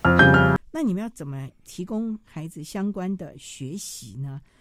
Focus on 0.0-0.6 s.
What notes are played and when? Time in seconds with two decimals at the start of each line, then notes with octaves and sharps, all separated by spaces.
0.05 F2 F6
0.19 C#3 G3 G6
0.34 F6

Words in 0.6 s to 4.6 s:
那你们要怎么提供孩子相关的学习呢？